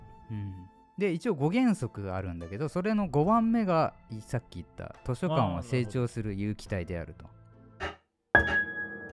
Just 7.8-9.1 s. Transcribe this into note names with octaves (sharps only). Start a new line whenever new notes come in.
G#6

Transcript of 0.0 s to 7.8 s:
うん、で一応5原則があるんだけどそれの5番目がいさっき言った図書館は成長する有機体であると